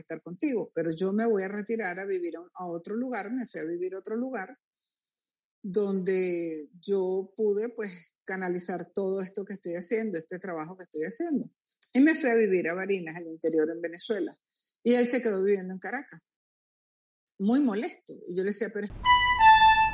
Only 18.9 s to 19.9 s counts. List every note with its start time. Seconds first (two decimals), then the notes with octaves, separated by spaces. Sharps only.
19.05 B5
19.39 A5